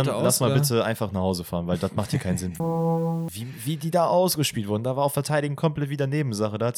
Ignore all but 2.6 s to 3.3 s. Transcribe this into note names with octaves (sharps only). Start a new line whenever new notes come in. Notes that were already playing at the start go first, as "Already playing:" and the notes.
Already playing: E3